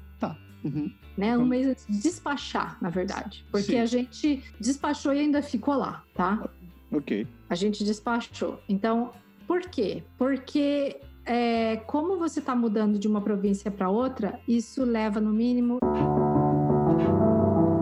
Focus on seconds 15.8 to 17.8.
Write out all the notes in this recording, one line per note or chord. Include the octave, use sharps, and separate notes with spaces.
D2
D3
D2
D3
D3
D2
E3
G2
A3
G2
E3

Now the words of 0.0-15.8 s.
Tá. Uhum. Né, um mês antes de despachar, na verdade. Porque Sim. a gente despachou e ainda ficou lá, tá? Ok. A gente despachou. Então, por quê? Porque é, como você está mudando de uma província para outra, isso leva no mínimo,